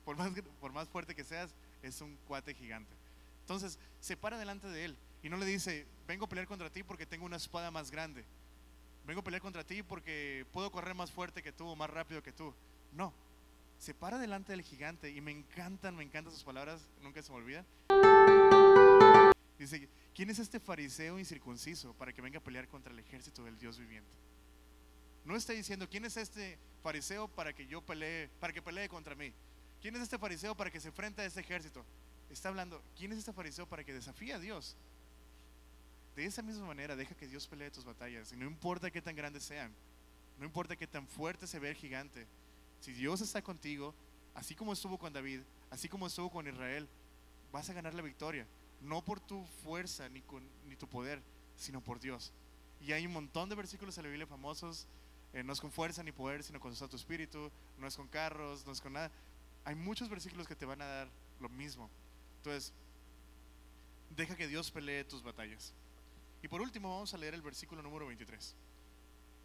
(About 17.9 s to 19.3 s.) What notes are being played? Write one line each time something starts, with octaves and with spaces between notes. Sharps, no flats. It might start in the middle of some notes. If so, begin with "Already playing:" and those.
Already playing: G4
A4
G4
G4
B4
A4
G4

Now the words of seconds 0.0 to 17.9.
Por más, por más fuerte que seas, es un cuate gigante. Entonces, se para delante de él y no le dice, vengo a pelear contra ti porque tengo una espada más grande. Vengo a pelear contra ti porque puedo correr más fuerte que tú o más rápido que tú. No, se para delante del gigante y me encantan, me encantan sus palabras, nunca se me olvidan.